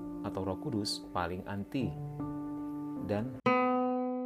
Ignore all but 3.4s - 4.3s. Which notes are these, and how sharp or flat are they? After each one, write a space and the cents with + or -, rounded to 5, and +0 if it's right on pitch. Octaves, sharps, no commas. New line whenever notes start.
B3 +35